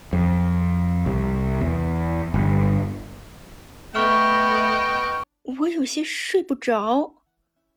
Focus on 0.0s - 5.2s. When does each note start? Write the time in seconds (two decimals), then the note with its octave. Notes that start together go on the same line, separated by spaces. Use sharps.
0.13 F2
1.06 C2
1.61 E2
2.34 G1
3.94 A3 B3 D#5 G5 C#6 F6 E7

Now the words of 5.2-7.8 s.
我有些睡不着。